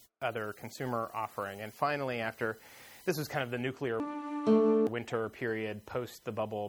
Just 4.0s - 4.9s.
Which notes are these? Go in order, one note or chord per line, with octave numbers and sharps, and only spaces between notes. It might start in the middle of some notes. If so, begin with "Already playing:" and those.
Already playing: D4
A3